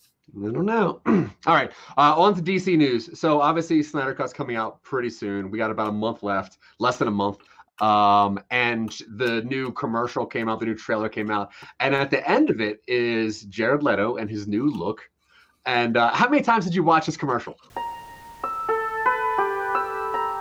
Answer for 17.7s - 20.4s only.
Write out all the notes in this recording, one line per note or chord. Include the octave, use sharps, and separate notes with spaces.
A#5
E6
A4
B4
G4
E6
A#5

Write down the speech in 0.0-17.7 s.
I don't know. All right, uh, on to DC news. So obviously, Snyder Cut's coming out pretty soon. We got about a month left, less than a month. Um, and the new commercial came out, the new trailer came out, and at the end of it is Jared Leto and his new look. And uh, how many times did you watch this commercial,